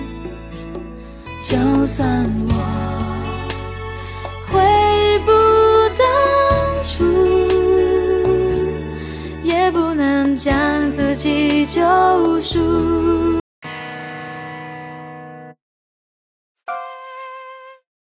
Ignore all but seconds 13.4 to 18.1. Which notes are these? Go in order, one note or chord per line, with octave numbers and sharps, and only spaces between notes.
D#3 B3
C5 F5 F#5 D6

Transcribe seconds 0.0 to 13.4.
就算我回不当初，也不能将自己救赎。